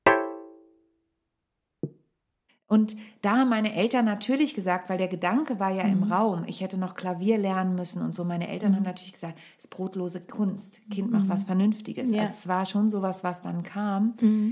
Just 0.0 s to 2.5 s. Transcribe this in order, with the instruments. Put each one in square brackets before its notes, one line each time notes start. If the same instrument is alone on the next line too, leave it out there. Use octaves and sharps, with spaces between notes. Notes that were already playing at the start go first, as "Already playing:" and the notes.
[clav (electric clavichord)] E4 G4 A4 C5 C#5 E5